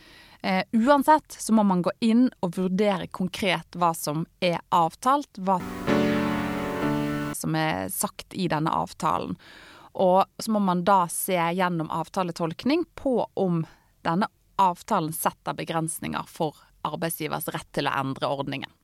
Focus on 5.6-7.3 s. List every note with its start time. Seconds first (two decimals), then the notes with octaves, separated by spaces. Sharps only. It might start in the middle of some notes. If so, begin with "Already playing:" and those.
Already playing: G2 F#3 B3
5.87 F#2 C#3 F#3 A3 D4
6.82 D3 A3 D4